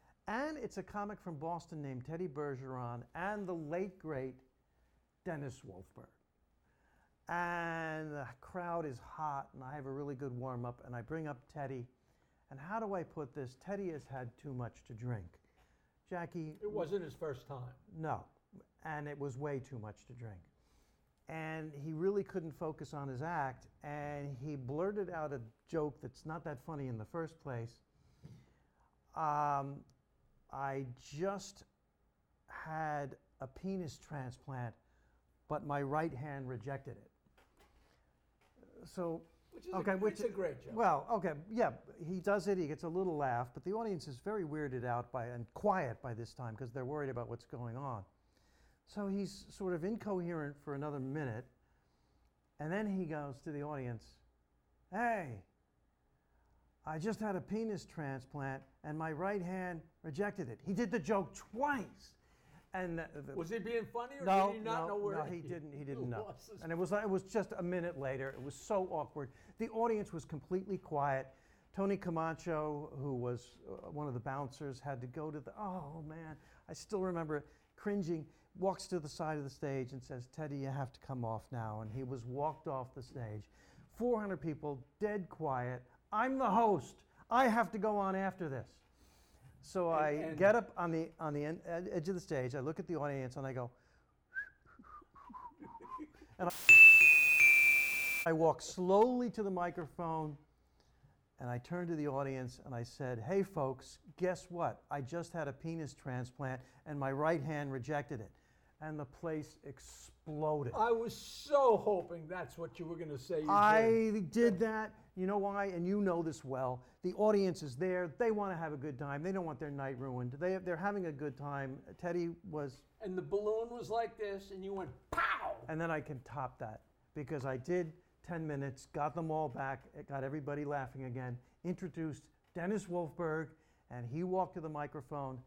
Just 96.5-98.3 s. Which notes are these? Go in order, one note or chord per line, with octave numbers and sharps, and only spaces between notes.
E7
D#7
D7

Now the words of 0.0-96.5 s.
and it's a comic from Boston named Teddy Bergeron, and the late, great Dennis Wolfberg. And the crowd is hot, and I have a really good warm up, and I bring up Teddy. And how do I put this? Teddy has had too much to drink. Jackie, It wasn't his first time. no, and it was way too much to drink. And he really couldn't focus on his act, and he blurted out a joke that's not that funny in the first place. Um, I just had a penis transplant, but my right hand rejected it. So, Which is okay, a, which a great joke. well, okay, yeah, he does it. He gets a little laugh, but the audience is very weirded out by and quiet by this time because they're worried about what's going on. So he's sort of incoherent for another minute, and then he goes to the audience, "Hey, I just had a penis transplant, and my right hand rejected it." He did the joke twice, and the, the- was he being funny or no, did he not no, know where no, he didn't. He didn't know. And it was like- it was just a minute later. It was so awkward. The audience was completely quiet. Tony Camacho, who was uh, one of the bouncers, had to go to the. Oh man, I still remember it, cringing. Walks to the side of the stage and says, "Teddy, you have to come off now." And he was walked off the stage. 400 people, dead quiet. I'm the host. I have to go on after this. So I and- get up on the on the en- ed- edge of the stage. I look at the audience and I go, and